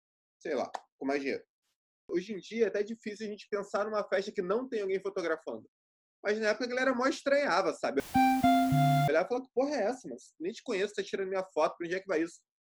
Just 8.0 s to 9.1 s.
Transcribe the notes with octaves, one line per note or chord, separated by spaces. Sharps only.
C4 G5
C4 F5
D3 F5